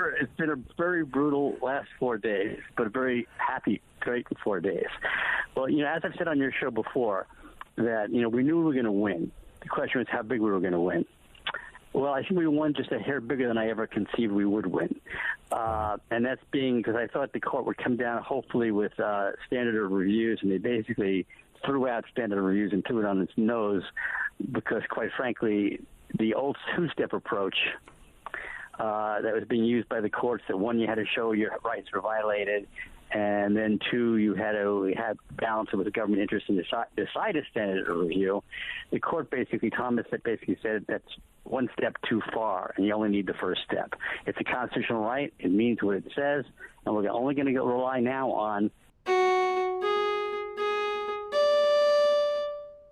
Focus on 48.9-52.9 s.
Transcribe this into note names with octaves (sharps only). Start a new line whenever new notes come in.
F#4
G#4
G#4
D5